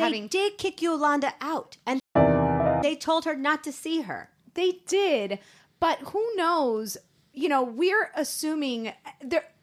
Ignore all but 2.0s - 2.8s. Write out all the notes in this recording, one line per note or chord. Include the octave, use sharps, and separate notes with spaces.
E2 C3 D#3 D5 E5
E5
D#5 F5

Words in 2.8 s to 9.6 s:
they told her not to see her. they did, but who knows? You know, we're assuming eh, there.